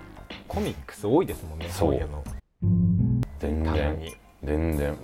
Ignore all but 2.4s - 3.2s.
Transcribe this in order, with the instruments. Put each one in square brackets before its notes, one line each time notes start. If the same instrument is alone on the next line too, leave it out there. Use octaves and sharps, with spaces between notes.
[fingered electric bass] G#1 F#2 F3
B1 B2 G#3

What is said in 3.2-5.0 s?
全然。全然。